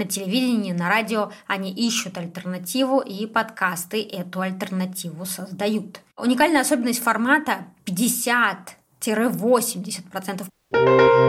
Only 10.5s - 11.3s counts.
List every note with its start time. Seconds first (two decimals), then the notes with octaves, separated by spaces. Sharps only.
10.74 C3 A#4
10.87 C5
10.99 A#4
11.11 C3